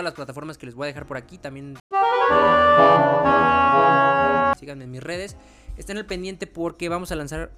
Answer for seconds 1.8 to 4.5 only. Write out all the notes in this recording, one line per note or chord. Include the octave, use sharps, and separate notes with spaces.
G4
A#4
B4
C#5
E2 D4 D5
C#3 E3
E2 C#4 C#5
C#3 E3
E2